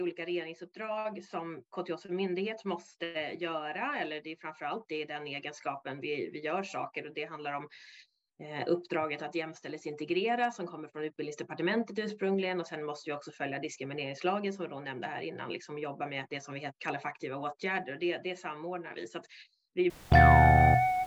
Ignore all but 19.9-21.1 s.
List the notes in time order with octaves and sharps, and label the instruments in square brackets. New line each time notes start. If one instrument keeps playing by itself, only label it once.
[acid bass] D#2 [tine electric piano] B2 F5 A6 [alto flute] F#5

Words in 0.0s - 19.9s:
olika regeringsuppdrag som KTH som myndighet måste göra, eller det är framför allt det är den egenskapen vi, vi gör saker och det handlar om eh, uppdraget att jämställdhetsintegrera som kommer från utbildningsdepartementet ursprungligen och sen måste vi också följa diskrimineringslagen som Ron nämnde här innan, liksom jobba med det som vi kallar för aktiva åtgärder och det, det samordnar vi. Så att vi